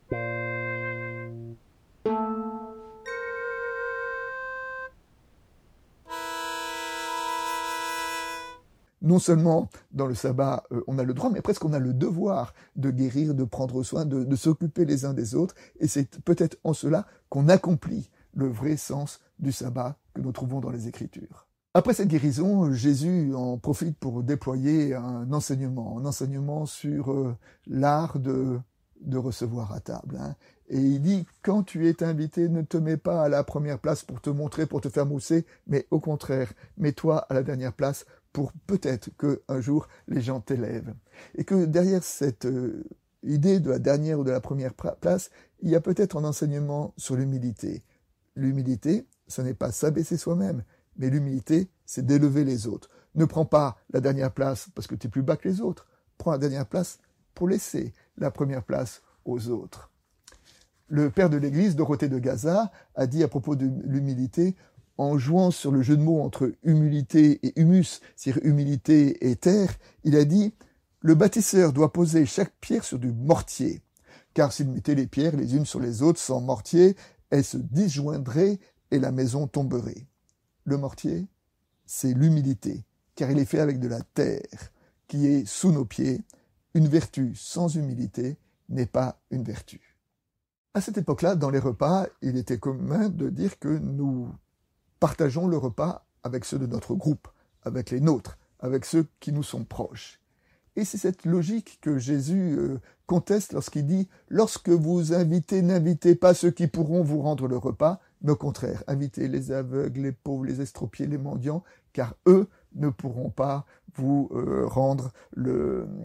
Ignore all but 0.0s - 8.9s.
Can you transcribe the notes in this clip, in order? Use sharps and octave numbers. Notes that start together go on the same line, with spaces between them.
A#2 C5
A3 A#3 A4
A#4 C5 A#6 C#7
E4 A#4 B4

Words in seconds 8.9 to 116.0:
non seulement dans le sabbat euh, on a le droit, mais presque on a le devoir de guérir, de prendre soin, de, s'occuper les uns des autres. Et c'est peut-être en cela qu'on accomplit le vrai sens du sabbat que nous trouvons dans les Écritures. Après cette guérison, Jésus en profite pour déployer un enseignement, un enseignement sur euh, l'art de, de recevoir à table. Hein. Et il dit, quand tu es invité, ne te mets pas à la première place pour te montrer, pour te faire mousser, mais au contraire, mets-toi à la dernière place pour peut-être que un jour les gens t'élèvent. Et que derrière cette euh, idée de la dernière ou de la première place, il y a peut-être un enseignement sur l'humilité. L'humilité, ce n'est pas s'abaisser soi-même, mais l'humilité, c'est d'élever les autres. Ne prends pas la dernière place parce que tu es plus bas que les autres. Prends la dernière place pour laisser la première place aux autres. Le père de l'Église, Dorothée de Gaza, a dit à propos de l'humilité, en jouant sur le jeu de mots entre humilité et humus, c'est-à-dire humilité et terre, il a dit Le bâtisseur doit poser chaque pierre sur du mortier, car s'il mettait les pierres les unes sur les autres sans mortier, elles se disjoindraient et la maison tomberait. Le mortier, c'est l'humilité, car il est fait avec de la terre qui est sous nos pieds. Une vertu sans humilité n'est pas une vertu. À cette époque-là, dans les repas, il était commun de dire que nous partageons le repas avec ceux de notre groupe, avec les nôtres, avec ceux qui nous sont proches. Et c'est cette logique que Jésus euh, conteste lorsqu'il dit Lorsque vous invitez, n'invitez pas ceux qui pourront vous rendre le repas, mais au contraire, invitez les aveugles, les pauvres, les estropiés, les mendiants, car eux ne pourront pas vous euh, rendre le,